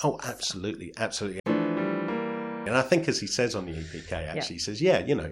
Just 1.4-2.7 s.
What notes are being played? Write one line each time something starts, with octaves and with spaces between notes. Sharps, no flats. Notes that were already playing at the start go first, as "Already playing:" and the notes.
E3 F3 A3 D4
G3
A#3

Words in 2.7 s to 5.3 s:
And I think, as he says on the EPK, actually, he says, "Yeah, you know,